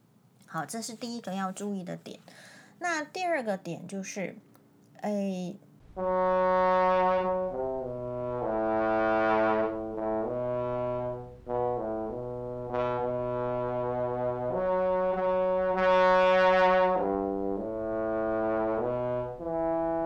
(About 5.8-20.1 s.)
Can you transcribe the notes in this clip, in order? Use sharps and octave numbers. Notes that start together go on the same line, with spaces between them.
F#3
F#3
C3
B2
A2
A2
A2
B2
B2
A2
B2
B2
B2
F#3
F#3
F#3
G2
A2
B2
E3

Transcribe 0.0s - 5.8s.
好，这是第一个要注意的点。那第二个点就是，哎，